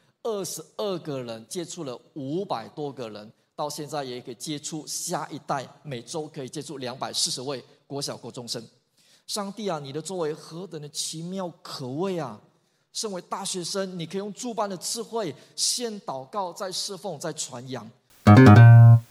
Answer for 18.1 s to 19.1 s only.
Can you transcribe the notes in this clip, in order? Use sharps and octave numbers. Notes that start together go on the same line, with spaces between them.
G#2
C3
G#2
A#2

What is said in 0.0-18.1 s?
二十二个人接触了五百多个人，到现在也可以接触下一代，每周可以接触两百四十位国小国中生。上帝啊，你的作为何等的奇妙可畏啊！身为大学生，你可以用诸般的智慧，先祷告，再侍奉，再传扬。